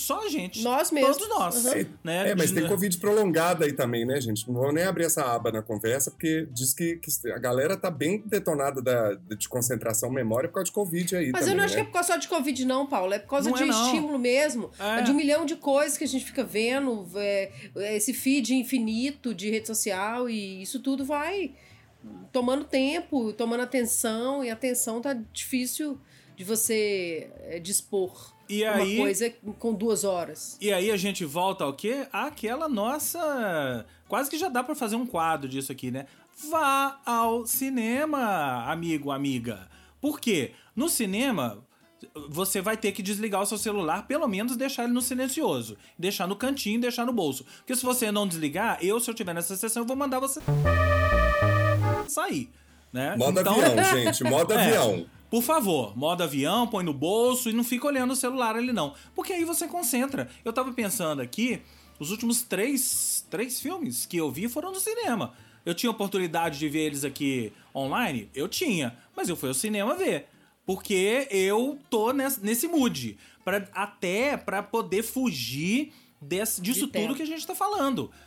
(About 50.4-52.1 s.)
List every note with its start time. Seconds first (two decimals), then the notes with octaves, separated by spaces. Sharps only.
50.48 D3
50.65 F2 D5 D#5
51.12 A#1
51.42 G#2
51.81 A#2 D4 G#4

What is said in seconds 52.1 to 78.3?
sair. Né? Modo Então- avião, gente. Modo É. avião. Por favor, modo avião, põe no bolso e não fica olhando o celular ali não. Porque aí você concentra. Eu tava pensando aqui, os últimos três, três filmes que eu vi foram no cinema. Eu tinha oportunidade de ver eles aqui online? Eu tinha, mas eu fui ao cinema ver. Porque eu tô nesse, nesse mood. Pra, até pra poder fugir desse, disso tela. tudo que a gente tá falando.